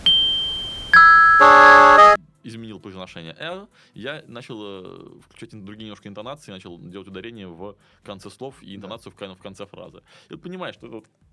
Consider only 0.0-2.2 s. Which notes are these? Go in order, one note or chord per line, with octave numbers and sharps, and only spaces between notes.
G7
E6 G#6
D4 G#4 C#5
G#4 D#5